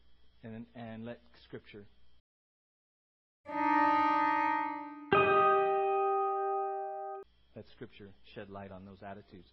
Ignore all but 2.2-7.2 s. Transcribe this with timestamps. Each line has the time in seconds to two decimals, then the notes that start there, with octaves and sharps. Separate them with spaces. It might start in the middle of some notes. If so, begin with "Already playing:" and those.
3.50 D4 D#4
5.13 G4 D#5 D#6